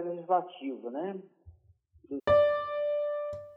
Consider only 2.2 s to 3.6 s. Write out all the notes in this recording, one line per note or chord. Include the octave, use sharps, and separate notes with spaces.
D5